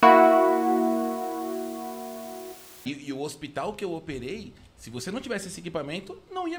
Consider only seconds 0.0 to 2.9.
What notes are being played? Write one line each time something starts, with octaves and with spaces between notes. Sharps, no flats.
A#3 E4 F#4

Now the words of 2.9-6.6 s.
E, e o hospital que eu operei, se você não tivesse esse equipamento, não ia